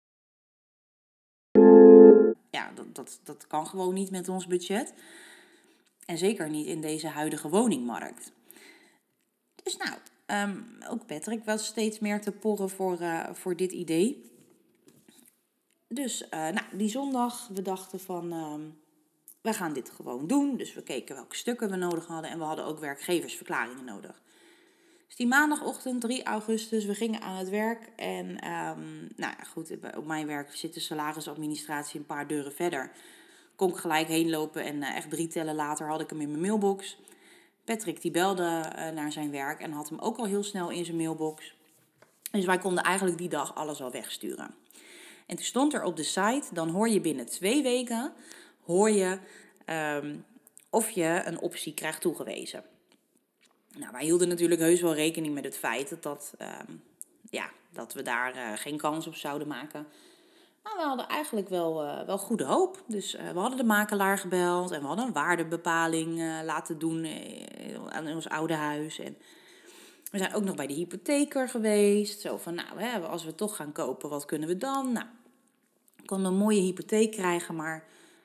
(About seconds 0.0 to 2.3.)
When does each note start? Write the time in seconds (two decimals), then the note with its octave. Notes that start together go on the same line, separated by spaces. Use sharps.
1.55 G#3 A3 C4 F4 G#4 A4